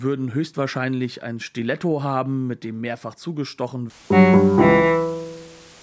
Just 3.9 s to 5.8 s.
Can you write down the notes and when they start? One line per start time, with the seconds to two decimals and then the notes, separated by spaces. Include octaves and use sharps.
4.10 G2 F#3
4.34 G2
4.57 C#2 E3